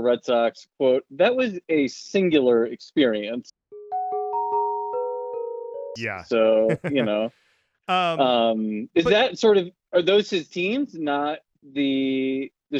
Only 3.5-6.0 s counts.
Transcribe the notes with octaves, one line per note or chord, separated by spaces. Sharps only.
G#4
F#5
G#4 F#5
A#5
G#4 A#5
B4
A#4
C#5